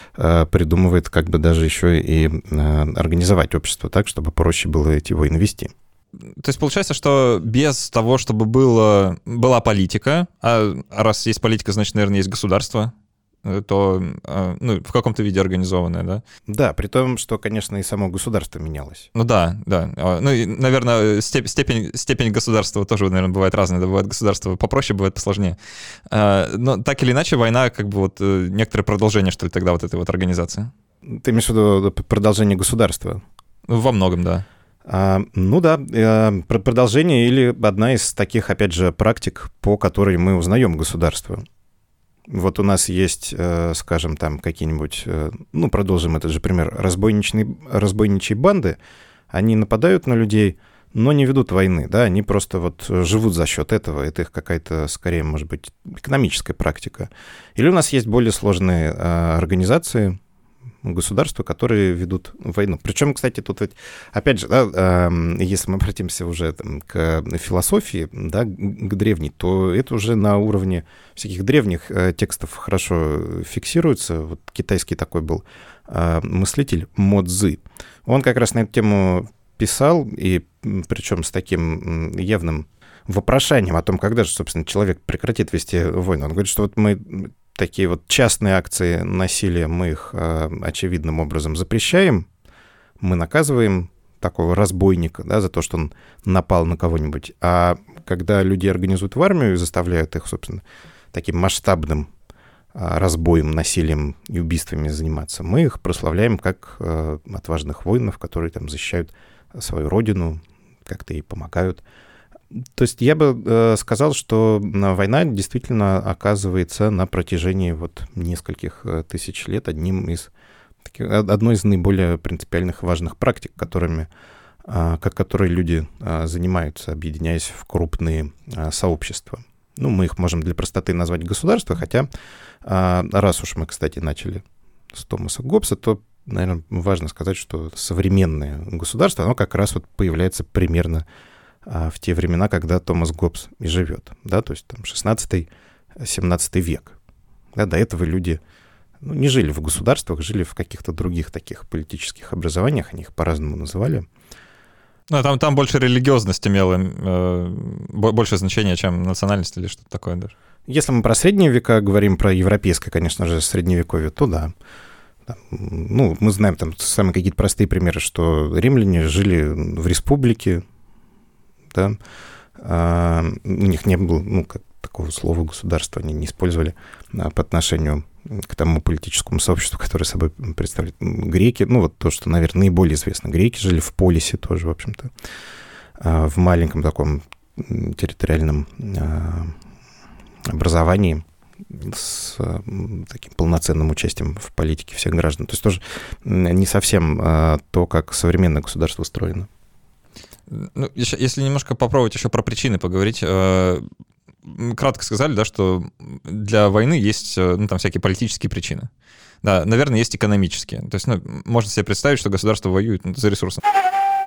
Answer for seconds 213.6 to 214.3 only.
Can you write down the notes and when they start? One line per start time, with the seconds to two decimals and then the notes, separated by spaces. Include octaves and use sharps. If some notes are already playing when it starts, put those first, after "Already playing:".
213.64 G#5
213.74 G5
213.83 F#5
213.91 G5